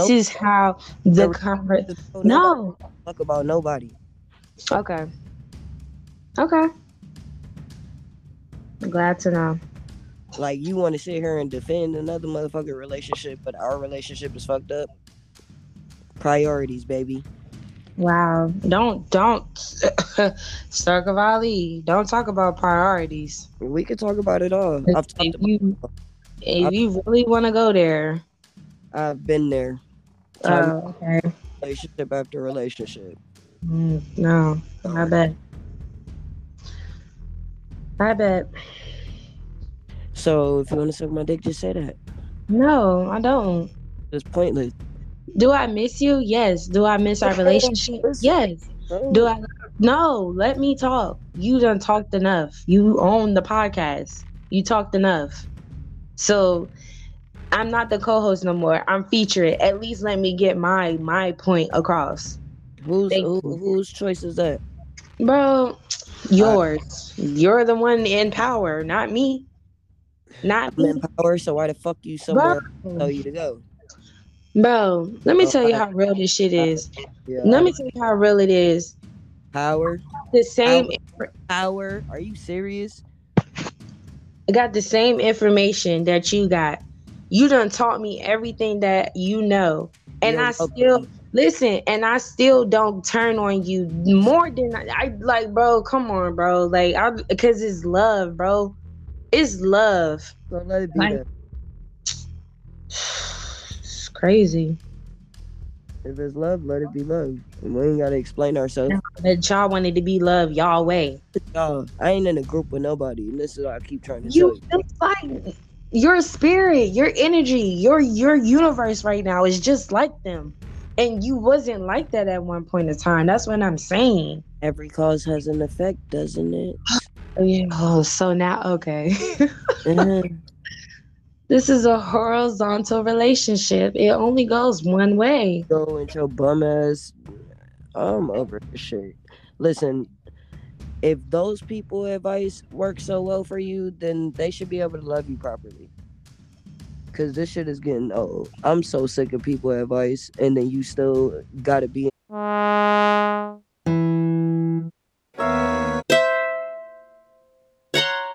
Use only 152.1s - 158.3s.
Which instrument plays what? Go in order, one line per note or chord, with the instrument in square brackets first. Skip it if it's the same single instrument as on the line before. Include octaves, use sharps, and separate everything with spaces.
[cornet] G#3
[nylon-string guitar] E3
[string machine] D#2 B4 B6 [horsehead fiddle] B3 [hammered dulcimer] A#4 E5 F5 [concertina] C#5
[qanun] C5 E5
C#5 F#5 A#5 C6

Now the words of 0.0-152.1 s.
Nope. is how the Nobody No. talk about nobody. Okay. Okay. Glad to know. Like you want to sit here and defend another motherfucking relationship, but our relationship is fucked up. Priorities, baby. Wow. Don't don't Star Cavalli, don't talk about priorities. We could talk about it all. I've talked about. you if you really want to go there, I've been there. Uh, okay. relationship after relationship. Mm, no, I bet. I bet. So if you want to suck my dick, just say that. No, I don't. It's pointless. Do I miss you? Yes. Do I miss our relationship? Yes. Do I? No. Let me talk. You done talked enough. You own the podcast. You talked enough. So I'm not the co-host no more. I'm featuring. At least let me get my my point across. Whose who, whose choice is that? Bro, yours. You're the one in power, not me. Not I'm in power, so why the fuck you somewhere Bro, tell you to go? bro, let me Oh, tell you how real this shit is. Yeah. Let me tell you how real it is. power, The same power. Are you serious? I got the same information that you got. You done taught me everything that you know. And You're I welcome. still listen, and I still don't turn on you more than I, I like, bro. Come on, bro. Like, I because it's love, bro. It's love. So let it be Like-. It's crazy If it's love, let it be love. We ain't gotta explain ourselves. that y'all wanted to be love y'all way. Y'all, I ain't in a group with nobody, and this is what I keep trying to You tell you. like your spirit, your energy, your your universe right now is just like them. And you wasn't like that at one point in time. That's what I'm saying. Every cause has an effect, doesn't it? Oh, yeah. Oh, so now okay. Mhm. This is a horizontal relationship. It only goes one way. Go into bum ass. I'm over this shit. Listen, if those people advice works so well for you, then they should be able to love you properly. Cause this shit is getting old. I'm so sick of people advice, and then you still gotta be